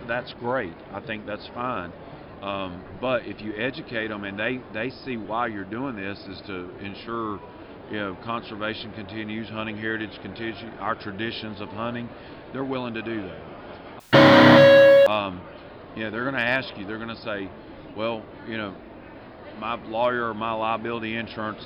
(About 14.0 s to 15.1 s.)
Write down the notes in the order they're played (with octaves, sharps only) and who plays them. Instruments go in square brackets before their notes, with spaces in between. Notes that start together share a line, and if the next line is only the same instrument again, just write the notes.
[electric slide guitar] C#3 B3 D#4 C#5